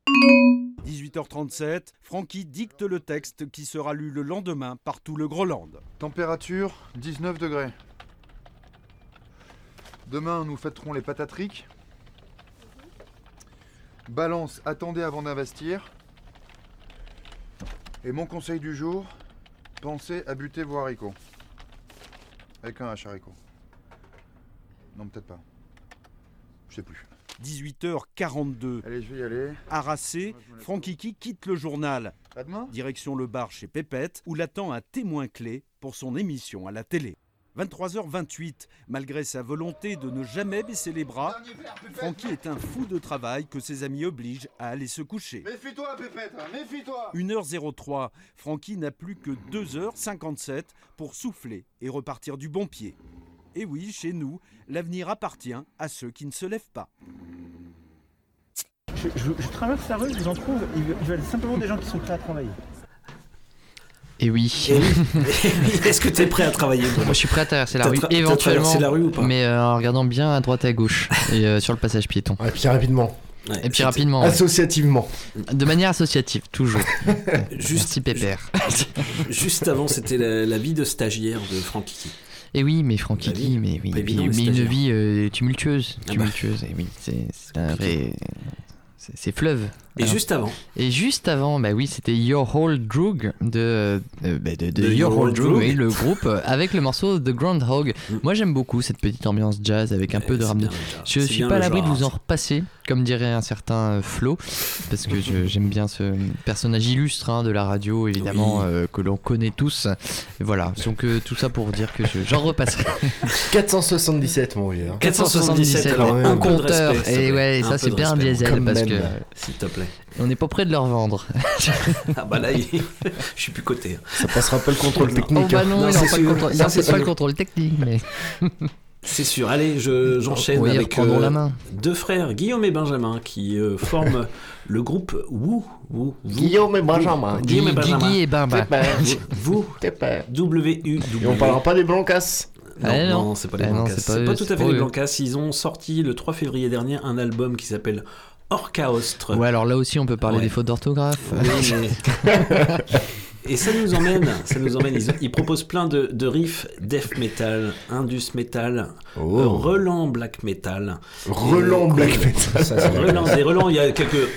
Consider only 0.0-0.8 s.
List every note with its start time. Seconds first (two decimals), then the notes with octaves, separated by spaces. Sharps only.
0.07 C#4
0.15 B3
0.22 C#5
0.29 B3